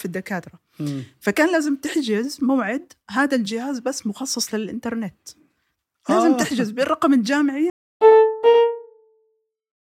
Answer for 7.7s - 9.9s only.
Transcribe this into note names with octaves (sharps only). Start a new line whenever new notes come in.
A4
A#4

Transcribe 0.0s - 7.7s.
الدكاترة. مم. فكان لازم تحجز موعد هذا الجهاز بس مخصص للإنترنت. لازم آه. تحجز بالرقم الجامعي